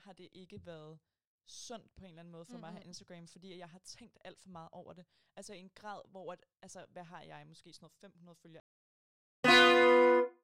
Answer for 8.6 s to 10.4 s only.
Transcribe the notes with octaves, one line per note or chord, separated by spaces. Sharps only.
B3 F4